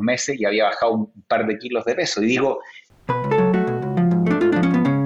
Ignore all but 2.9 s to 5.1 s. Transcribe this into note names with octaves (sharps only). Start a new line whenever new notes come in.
B2 B4
C#2
A4
F#3
A3 F#4
B2
C#2
F3
G#2
A3 D4
G#2 F4
F3 D4
C#4
G#2 B3
C#3 C#4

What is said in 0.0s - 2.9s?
meses y había bajado un par de kilos de peso, y digo,